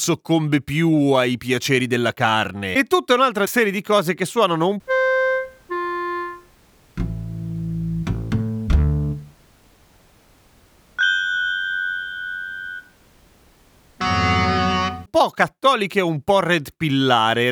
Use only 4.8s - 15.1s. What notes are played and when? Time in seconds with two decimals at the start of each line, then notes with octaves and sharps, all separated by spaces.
4.89 C5
5.71 F4
6.97 A1 E3
8.07 A1
8.32 A2
8.70 D2 D3
10.99 F#6 G6 G7
14.01 G#1 F2 F#3 B3